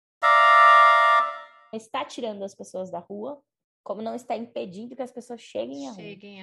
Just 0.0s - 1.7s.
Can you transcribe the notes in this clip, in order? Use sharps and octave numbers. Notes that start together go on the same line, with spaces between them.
D5 E5 F5 A#5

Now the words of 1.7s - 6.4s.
está tirando as pessoas da rua, como não está impedindo que as pessoas cheguem à rua. Cheguem